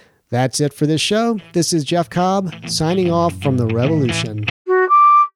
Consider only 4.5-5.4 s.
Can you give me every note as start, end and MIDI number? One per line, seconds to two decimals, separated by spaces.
4.67 4.87 66
4.89 5.22 86